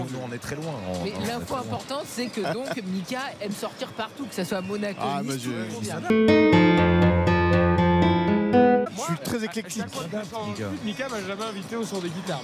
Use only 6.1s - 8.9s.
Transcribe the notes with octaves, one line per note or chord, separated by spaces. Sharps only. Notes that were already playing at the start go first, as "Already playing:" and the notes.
Already playing: A3
D#4
F3
F2
F2
F3
F2
F3
E4
G#3
B3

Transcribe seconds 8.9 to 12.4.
Je suis très éclectique. À chaque fois que je sors Mika. en foot, Mika m'a jamais invité au son des guitares.